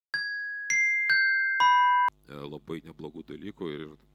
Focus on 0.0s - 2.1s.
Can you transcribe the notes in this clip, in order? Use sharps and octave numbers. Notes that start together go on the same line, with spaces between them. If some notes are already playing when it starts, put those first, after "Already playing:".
G#6
C7
G6
B5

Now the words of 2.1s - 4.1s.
labai neblogų dalykų ir